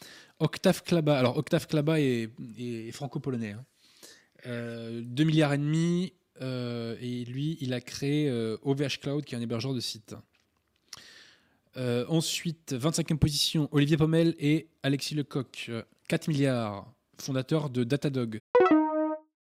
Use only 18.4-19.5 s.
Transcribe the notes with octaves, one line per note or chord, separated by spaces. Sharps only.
B4
F#4
E5
D#4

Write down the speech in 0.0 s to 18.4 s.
Octave Klaba, alors Octave Klaba est, franco-polonais. 2 hein. milliards et demi, et lui, il a créé OVH Cloud, qui est un hébergeur de sites. Euh, ensuite, 25e position, Olivier Pommel et Alexis Lecoq, 4 milliards, fondateur de Datadog.